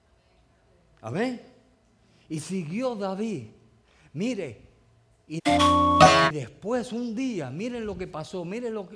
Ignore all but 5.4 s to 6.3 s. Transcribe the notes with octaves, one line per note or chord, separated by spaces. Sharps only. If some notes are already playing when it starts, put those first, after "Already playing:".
F2 D4 F5
C#6
C#3 E3 D#5 F#5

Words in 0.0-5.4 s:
Amén. Y siguió David. Mire, y